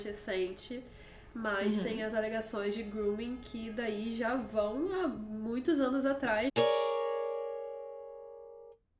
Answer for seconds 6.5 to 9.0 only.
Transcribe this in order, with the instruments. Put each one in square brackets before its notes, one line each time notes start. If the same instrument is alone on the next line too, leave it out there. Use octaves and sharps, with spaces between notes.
[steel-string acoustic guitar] G#4 A#4 C#5 D5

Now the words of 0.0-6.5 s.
recente. Mas Uhum. tem as alegações de grooming que daí já vão há muitos anos atrás.